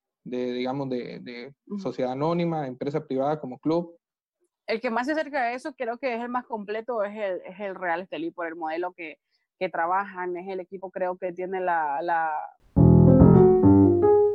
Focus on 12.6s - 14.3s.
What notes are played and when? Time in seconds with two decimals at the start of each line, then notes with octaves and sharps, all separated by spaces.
12.77 E1
13.07 C4
13.20 F1
13.34 F#4
13.63 G2
13.83 F4
14.02 G#4